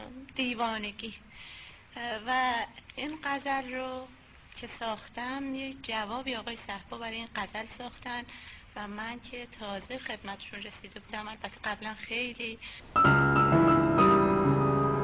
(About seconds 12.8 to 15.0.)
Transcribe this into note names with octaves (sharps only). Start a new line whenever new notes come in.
E6
C#2 F6
E6
E3
E6
G3 D#6
C#3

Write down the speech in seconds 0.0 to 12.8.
دیوانگی. و این غزل رو که ساختم یه جوابی آقای صحبا برای این غزل ساختن. و من که تازه خدمتشون رسیده بودم البته قبلا خیلی